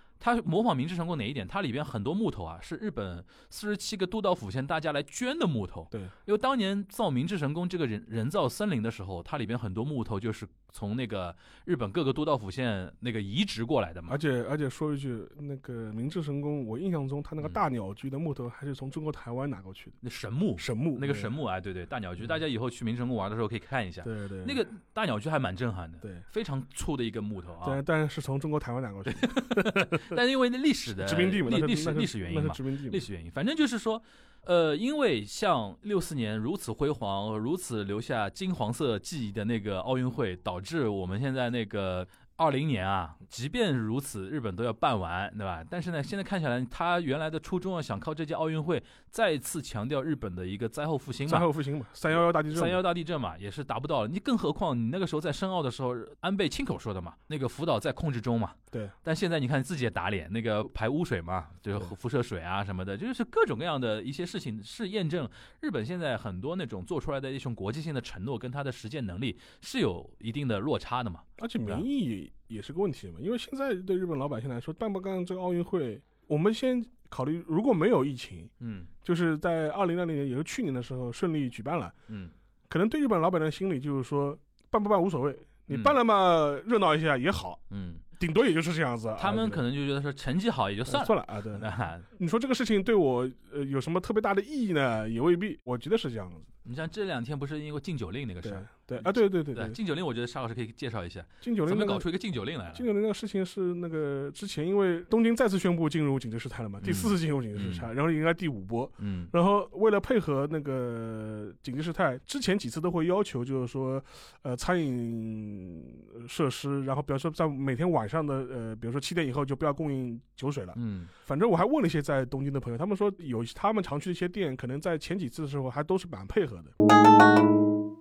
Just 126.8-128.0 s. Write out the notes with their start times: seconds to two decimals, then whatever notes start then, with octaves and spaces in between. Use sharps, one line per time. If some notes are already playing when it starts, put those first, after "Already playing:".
Already playing: A2 G#3 D#4
126.89 G#4
127.04 A4
127.20 F#4
127.36 E4